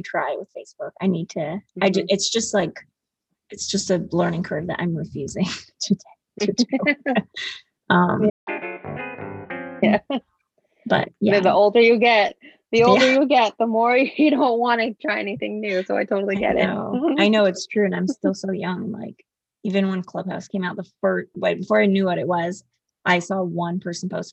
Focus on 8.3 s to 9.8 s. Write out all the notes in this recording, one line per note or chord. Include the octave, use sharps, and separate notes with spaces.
G#3 D4 F4 G4 G5 A5
F#3 F4 A4
G1 D2
B3 C4 G#4 B4
G#1 G2
F3 C4 C#4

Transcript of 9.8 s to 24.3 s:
yeah. But yeah, the older you get, the older yeah. you get, the more you don't want to try anything new. So I totally get I it. I know it's true, and I'm still so young. Like even when Clubhouse came out, the first, before I knew what it was, I saw one person post